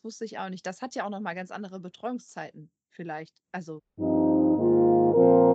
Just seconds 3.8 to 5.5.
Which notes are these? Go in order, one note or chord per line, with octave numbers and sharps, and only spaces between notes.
G2 F3 C4 D#4
G#2 D#3 A#3 F4
A#2 F3 C4 F4 A#4